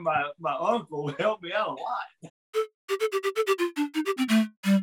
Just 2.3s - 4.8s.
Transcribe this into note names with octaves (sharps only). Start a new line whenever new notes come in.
A4
G4
A4
G4
G4
A4
G4
F4
D4
D#4
G4
C4
A3
G3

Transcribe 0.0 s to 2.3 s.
my, my uncle helped me out a lot,